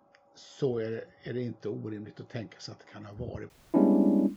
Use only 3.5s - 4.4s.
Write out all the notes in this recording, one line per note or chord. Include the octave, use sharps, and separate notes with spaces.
G3 G#3 B3 C#4 D4 E4